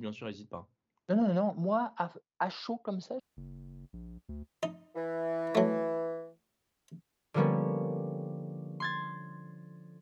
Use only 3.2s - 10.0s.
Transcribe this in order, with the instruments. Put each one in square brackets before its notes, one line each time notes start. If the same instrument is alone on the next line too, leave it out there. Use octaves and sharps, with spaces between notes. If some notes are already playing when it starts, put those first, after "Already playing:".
[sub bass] F#1
A#1
D2
[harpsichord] D#4
[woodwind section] E3
[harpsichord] F#3 A3
[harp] D3 F3 G3 A#3 B3 C#4
C6 G#6 A6